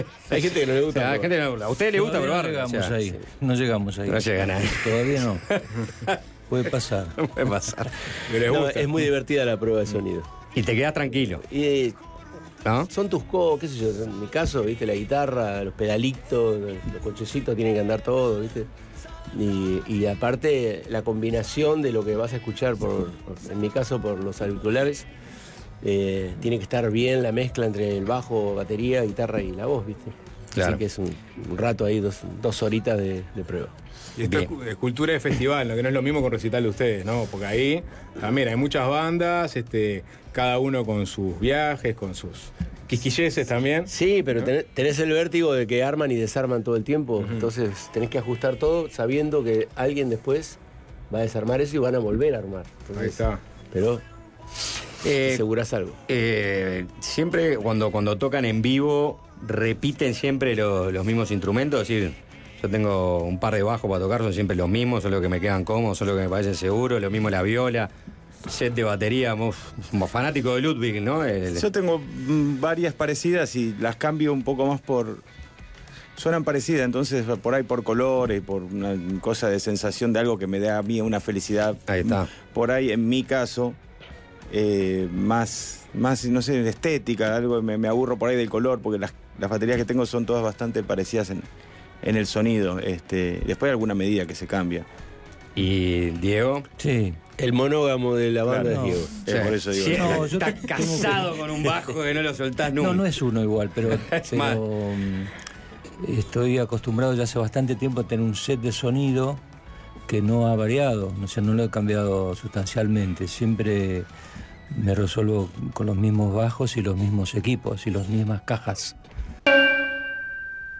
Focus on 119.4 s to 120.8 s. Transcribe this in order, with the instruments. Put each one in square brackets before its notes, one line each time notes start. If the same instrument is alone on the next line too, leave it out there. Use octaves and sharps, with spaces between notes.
[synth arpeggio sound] C#4 [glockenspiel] G6 [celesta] D7 F7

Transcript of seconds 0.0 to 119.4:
Hay gente que no le O gusta sea, probar. gente no- a usted le gusta Todavía probar. No llegamos o sea, ahí. sí. No llegamos ahí. No llega nadie. Todavía no. Puede pasar. Puede pasar. No, es muy divertida la prueba de sonido. Y te quedas tranquilo, Y eh, ¿no? son tus co, qué sé yo, en mi caso, viste, la guitarra, los pedalitos, los los cochecitos tienen que andar todo, viste. Y, y aparte la combinación de lo que vas a escuchar, por, por- en mi caso por los auriculares, eh, tiene que estar bien la mezcla entre el bajo, batería, guitarra y la voz, viste. Claro. Así que es un, un rato ahí, dos, dos horitas de, de prueba. Y esto es, es cultura de festival, ¿no? que no es lo mismo con recital de ustedes, ¿no? Porque ahí también hay muchas bandas, este, cada uno con sus viajes, con sus quisquilleses también. Sí, pero tenés, tenés el vértigo de que arman y desarman todo el tiempo. Entonces tenés que ajustar todo sabiendo que alguien después va a desarmar eso y van a volver a armar. Entonces, Ahí está. Pero Eh, aseguras algo. eh, siempre cuando, cuando tocan en vivo, repiten siempre lo- los mismos instrumentos. Es decir, yo tengo un par de bajos para tocar, son siempre los mismos, son los que me quedan cómodos, son los que me parecen seguros, lo mismo la viola, set de batería, como fanático de Ludwig, ¿no? El- Yo tengo mm, varias parecidas y las cambio un poco más por. Suenan parecidas, entonces por ahí por colores, por una cosa de sensación de algo que me da a mí una felicidad. Ahí está. Por ahí, en mi caso, eh, más, más, no sé, de estética, algo me, me aburro por ahí del color, porque las, las baterías que tengo son todas bastante parecidas en, en el sonido. Este, después hay alguna medida que se cambia. Y Diego. Sí. El monógamo de la banda Claro, es no. Diego. Eh, por eso digo. Sí, No, yo está te- tengo casado que- con un bajo que no lo soltás nunca. No, no es uno igual, pero, Es más. pero, mm, estoy acostumbrado ya hace bastante tiempo a tener un set de sonido que no ha variado, o sea, no lo he cambiado sustancialmente. Siempre me resuelvo con los mismos bajos y los mismos equipos y las mismas cajas